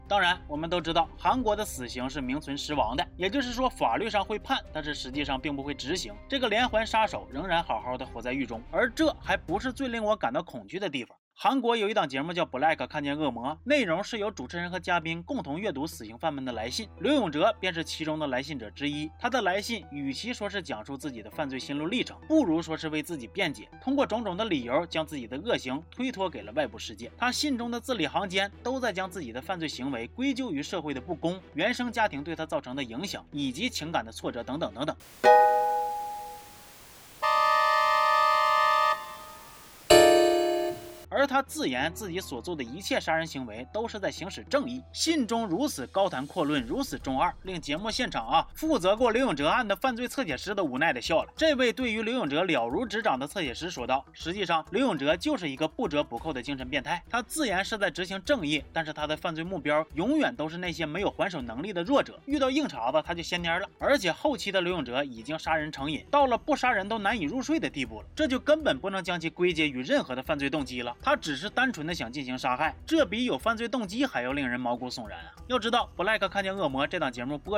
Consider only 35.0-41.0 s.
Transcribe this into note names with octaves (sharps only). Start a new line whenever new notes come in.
B4 D#5 G#5
D5 D#5 A5 A#5 C6
D#4 F4 G#4 A4 D5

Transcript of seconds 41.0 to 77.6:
而他自言自己所做的一切杀人行为都是在行使正义。信中如此高谈阔论，如此中二。令节目现场啊，负责过刘永哲案的犯罪侧写师都无奈的笑了。这位对于刘永哲了如指掌的侧写师说道：“实际上，刘永哲就是一个不折不扣的精神变态。他自言是在执行正义，但是他的犯罪目标永远都是那些没有还手能力的弱者。遇到硬茬子，他就掀蔫了。而且后期的刘永哲已经杀人成瘾，到了不杀人都难以入睡的地步了。这就根本不能将其归结于任何的犯罪动机了。他只是单纯的想进行杀害，这比有犯罪动机还要令人毛骨悚然啊！要知道，《Black 看见恶魔》这档节节目播。